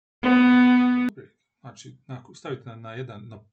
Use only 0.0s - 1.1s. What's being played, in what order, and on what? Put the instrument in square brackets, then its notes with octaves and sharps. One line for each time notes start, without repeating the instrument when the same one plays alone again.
[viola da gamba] B3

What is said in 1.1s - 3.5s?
Znači, stavite na, jedan, na